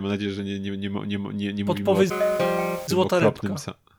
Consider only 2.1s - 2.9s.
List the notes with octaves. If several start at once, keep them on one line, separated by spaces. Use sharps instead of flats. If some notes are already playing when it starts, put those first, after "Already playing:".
Already playing: F#3 G#3
D#5
F3 G3 C5
G5